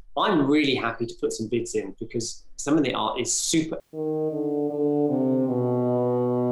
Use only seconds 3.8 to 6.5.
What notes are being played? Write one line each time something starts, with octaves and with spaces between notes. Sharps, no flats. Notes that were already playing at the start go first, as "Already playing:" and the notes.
D#3
D3
D3
C3
B2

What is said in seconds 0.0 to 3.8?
I'm really happy to put some bids in because some of the art is super